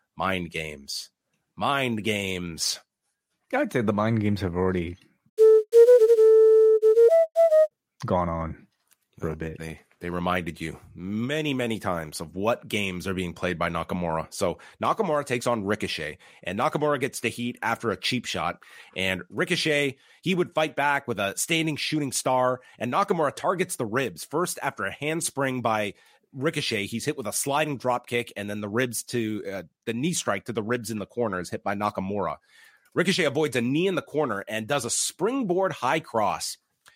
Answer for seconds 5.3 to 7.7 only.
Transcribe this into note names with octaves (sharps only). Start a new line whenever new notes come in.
A4
A#4
B4
A4
A#4
A4
A4
A#4
E5
E5
D#5